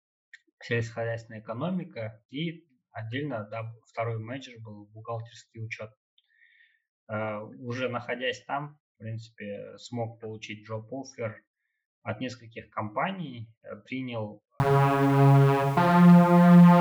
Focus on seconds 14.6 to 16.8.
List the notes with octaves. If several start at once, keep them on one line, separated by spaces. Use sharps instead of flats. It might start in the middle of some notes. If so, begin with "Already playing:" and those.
Already playing: C#3
F3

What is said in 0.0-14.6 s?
сельскохозяйственная экономика и отдельно да, второй менеджер был бухгалтерский учет. Э, уже находясь там, в принципе, смог получить job offer от нескольких компаний, э, принял